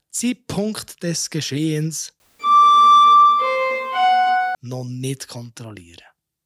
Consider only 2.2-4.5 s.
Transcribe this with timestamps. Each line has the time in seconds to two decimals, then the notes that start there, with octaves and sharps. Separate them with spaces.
2.42 D6
3.40 C5
3.94 F#5